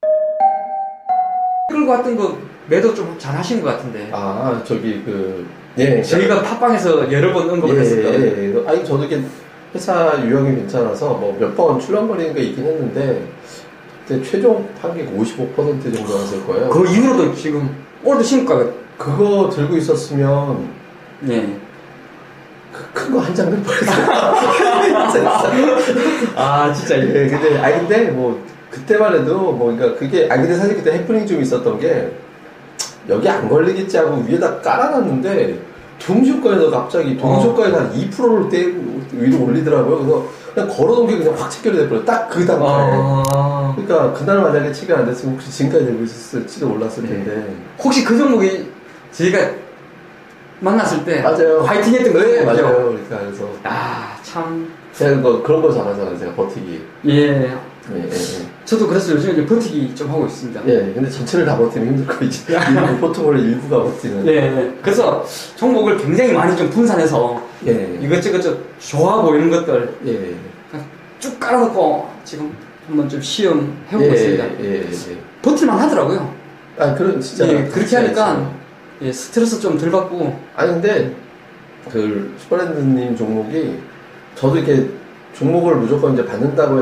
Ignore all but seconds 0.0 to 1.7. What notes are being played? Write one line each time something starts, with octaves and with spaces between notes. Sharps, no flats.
D#5
G5
F#5